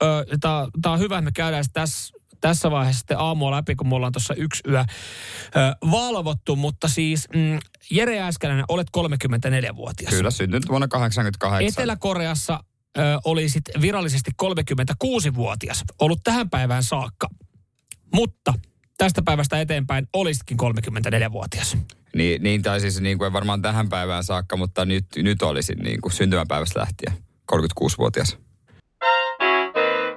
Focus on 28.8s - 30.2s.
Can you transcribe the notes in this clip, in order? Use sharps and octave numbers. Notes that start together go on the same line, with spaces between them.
C5 F5 A#5
F#3 C#4 E4
D#3 A#3 C4 D#4 B4